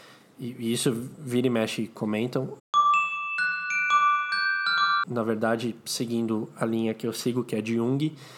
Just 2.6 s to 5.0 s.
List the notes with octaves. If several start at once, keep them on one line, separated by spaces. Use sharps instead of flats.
D6
E7
F#6
D7
D6
G6
F6
D6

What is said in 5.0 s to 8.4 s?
Na verdade, seguindo a linha que eu sigo, que é de Jung,